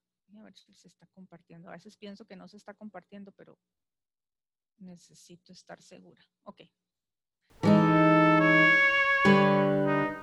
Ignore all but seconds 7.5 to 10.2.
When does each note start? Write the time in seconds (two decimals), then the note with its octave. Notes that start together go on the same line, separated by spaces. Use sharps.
7.63 E3 G#3 D#4 A4
8.41 C#5
9.25 D3 G3 B4
9.86 D#4